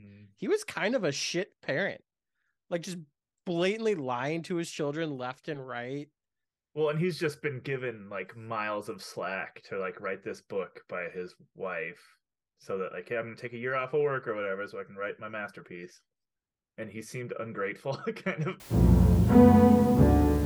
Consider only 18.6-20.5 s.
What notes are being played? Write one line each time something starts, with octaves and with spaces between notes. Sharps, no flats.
B1 F2 A2
C#2 F#2 A3 B3
G#1 D2 D3